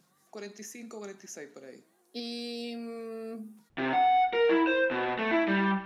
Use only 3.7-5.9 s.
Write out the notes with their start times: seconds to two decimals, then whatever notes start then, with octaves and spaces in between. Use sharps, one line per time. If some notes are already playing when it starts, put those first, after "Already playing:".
3.78 C3
3.93 F#5
4.33 A#4
4.49 E4
4.67 C5
4.91 B2
5.19 A3
5.31 E4
5.48 G3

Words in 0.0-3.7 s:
45, 46 por ahí. Y,